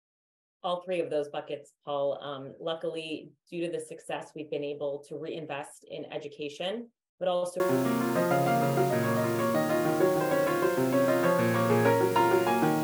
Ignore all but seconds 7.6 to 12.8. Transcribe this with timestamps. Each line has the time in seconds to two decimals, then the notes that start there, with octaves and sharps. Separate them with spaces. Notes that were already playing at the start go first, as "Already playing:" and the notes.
Already playing: F#3 F4 C#5
7.69 C3
7.85 A#3
8.00 F4
8.15 F3 D#5
8.31 C#3 F5
8.46 A#3 F5
8.62 C#3
8.77 F#3 F5
8.90 A#2 D#5
9.03 A#3 C#5
9.16 D#5
9.23 F4
9.39 A#3 C#5
9.54 D#3 D#5
9.69 F4 D#5
9.85 D#3
10.00 F#3 C#5
10.15 D#3 C5
10.31 C#4 C#5
10.46 F4 C#5
10.62 F#3 C5
10.77 C3
10.92 C#4 C#5
11.08 F4 D#5
11.23 F3 C#5
11.39 A#2
11.54 A#3 C#5
11.69 A#2 G#4
11.85 C#4 A#4
12.01 F#3
12.16 F4 A#5
12.31 F#3
12.46 A#3 G#5
12.62 D#3